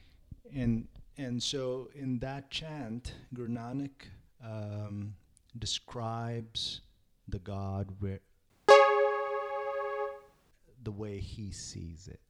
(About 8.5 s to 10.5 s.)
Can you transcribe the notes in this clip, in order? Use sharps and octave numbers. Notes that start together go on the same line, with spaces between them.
G#4 C#5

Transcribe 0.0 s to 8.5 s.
and and so in that chant, Guru Nanak um, describes the God where